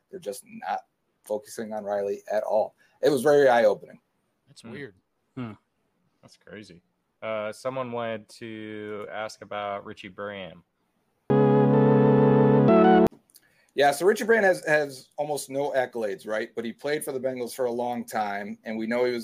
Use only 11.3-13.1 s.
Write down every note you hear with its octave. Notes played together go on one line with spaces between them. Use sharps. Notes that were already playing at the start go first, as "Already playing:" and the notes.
Already playing: C#3 G#3 B3 G#4
A4
F#3 A3 E4 E5
F#5